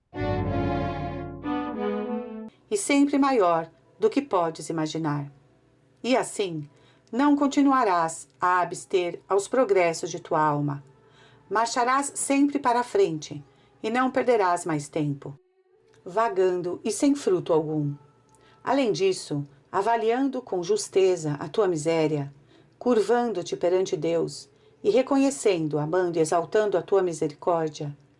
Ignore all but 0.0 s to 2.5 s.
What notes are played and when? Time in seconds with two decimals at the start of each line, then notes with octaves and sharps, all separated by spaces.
0.15 G#1 F#2 D3 D4 F#4
0.47 C#4 F4
1.44 B3 D4
1.76 G#3 B3
2.08 A3